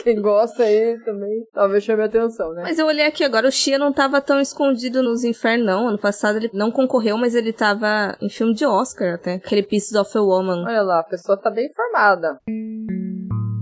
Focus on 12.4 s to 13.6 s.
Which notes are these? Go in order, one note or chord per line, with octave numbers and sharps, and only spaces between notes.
A3
F#3
A2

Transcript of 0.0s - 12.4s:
Quem gosta aí também talvez chame atenção, né? Mas eu olhei aqui agora, o Shia não tava tão escondido nos infernos, não. Ano passado ele não concorreu, mas ele tava em filme de Oscar até. Aquele Pieces of a Woman. Olha lá, a pessoa tá bem informada.